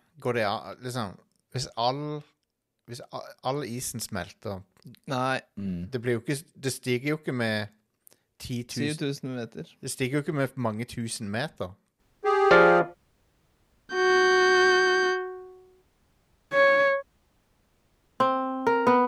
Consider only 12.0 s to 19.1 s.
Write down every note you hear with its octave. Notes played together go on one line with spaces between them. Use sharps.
G4 G#4
F3 D5 F5
F#4 G6
C#5
C4
A#4
B3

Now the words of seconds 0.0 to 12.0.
Går det an liksom, Hvis all Hvis all isen smelter Nei, Det blir jo ikke Det stiger jo ikke med 10 000 7000 meter. Det stiger jo ikke med mange tusen meter.